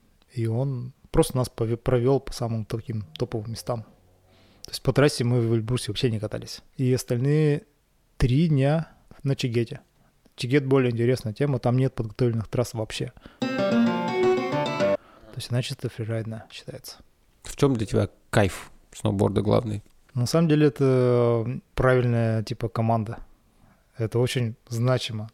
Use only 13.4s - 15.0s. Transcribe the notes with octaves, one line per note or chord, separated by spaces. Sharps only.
C4
G3
A#3
F3
F#4
F#4
C4
D3
E4
G2